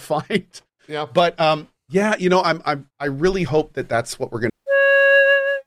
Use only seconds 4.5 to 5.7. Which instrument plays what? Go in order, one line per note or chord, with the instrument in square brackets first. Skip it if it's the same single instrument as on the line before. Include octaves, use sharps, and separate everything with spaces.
[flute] C#5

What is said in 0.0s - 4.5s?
find. yeah. But um, yeah, you know, I'm I'm I really hope that that's what we're going